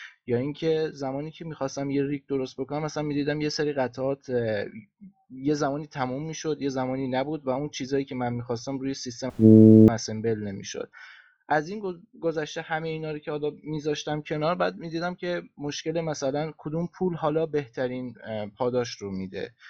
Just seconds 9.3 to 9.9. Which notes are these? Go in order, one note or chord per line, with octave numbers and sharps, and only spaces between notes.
A2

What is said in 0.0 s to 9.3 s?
یا اینکه زمانی که می‌خواستم یه ریک درست بکنم مثلا می‌دیدم یه سری قطعات یه زمانی تموم می‌شد یه زمانی نبود و اون چیزایی که من می‌خواستم روی سیستم